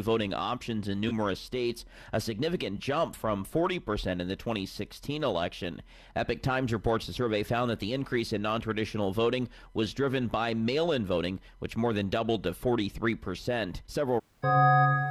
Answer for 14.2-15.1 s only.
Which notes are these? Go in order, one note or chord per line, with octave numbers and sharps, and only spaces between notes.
C#3 C5 F#5 D#6 G#6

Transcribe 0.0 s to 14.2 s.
voting options in numerous states, a significant jump from 40% in the 2016 election. Epoch Times reports the survey found that the increase in non traditional voting was driven by mail in voting, which more than doubled to 43%. Several